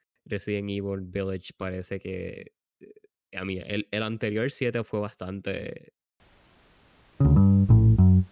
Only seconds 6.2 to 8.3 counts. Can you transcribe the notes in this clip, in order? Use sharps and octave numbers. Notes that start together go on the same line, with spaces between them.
D2 C#3
G2
A#1 A2
F#2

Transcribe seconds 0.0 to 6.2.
Resident Evil Village parece que. eh, A mí, el, el anterior 7 fue bastante